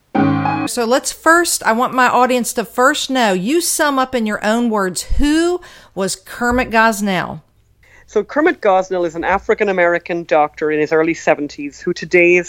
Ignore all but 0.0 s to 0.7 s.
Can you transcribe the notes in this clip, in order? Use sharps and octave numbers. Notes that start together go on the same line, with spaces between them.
G#2 D#3 G#3 C#4 G5
G#5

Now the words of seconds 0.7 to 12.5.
So let's first, I want my audience to first know, you sum up in your own words, who was Kermit Gosnell? So Kermit Gosnell is an African American doctor in his early 70s who today is